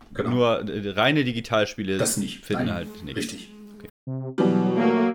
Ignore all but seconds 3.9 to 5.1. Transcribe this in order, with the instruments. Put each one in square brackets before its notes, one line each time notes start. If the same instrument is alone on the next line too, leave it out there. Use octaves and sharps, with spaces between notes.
[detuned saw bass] C3
[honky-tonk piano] B2 E3 G3 [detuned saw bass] F#3
[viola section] F#3 A#3 [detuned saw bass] A3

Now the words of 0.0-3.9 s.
genau. nur reine Digitalspiele das nicht. finden Nein. halt nicht. Richtig, okay.